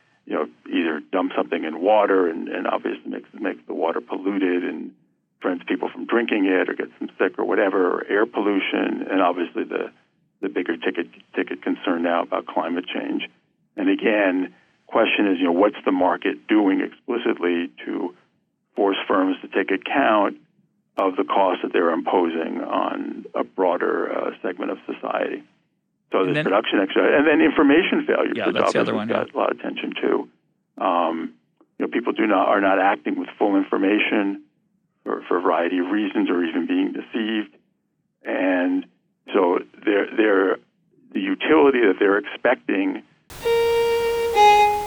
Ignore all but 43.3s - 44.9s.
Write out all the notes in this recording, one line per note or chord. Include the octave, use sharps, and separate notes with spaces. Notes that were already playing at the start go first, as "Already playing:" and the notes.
A#4
G#4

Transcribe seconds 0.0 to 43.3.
you know either dump something in water and, and obviously makes makes the water polluted and prevents people from drinking it or gets them sick or whatever, or air pollution, and obviously the the bigger ticket ticket concern now about climate change. And again, question is, you know, what's the market doing explicitly to force firms to take account of the cost that they're imposing on a broader uh, segment of society? So there's production extra, and then information failure, yeah, that's the other one, got yeah. a lot of attention too. Um, you know, people do not are not acting with full information for, for a variety of reasons, or even being deceived, and so they're, they're, the utility that they're expecting